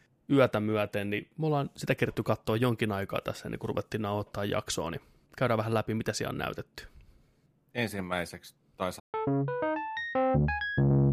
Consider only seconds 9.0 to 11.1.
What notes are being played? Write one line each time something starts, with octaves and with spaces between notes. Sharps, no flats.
A4
C#3
B4
D#4
A5
A#6
C4
D2
G#5
G#6
C#2
C#2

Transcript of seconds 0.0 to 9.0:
yötä myöten, niin me ollaan sitä kerätty katsoa jonkin aikaa tässä, ennen kuin ruvettiin nauhoittaa jaksoa, niin käydään vähän läpi, mitä siellä on näytetty. Ensimmäiseksi taisi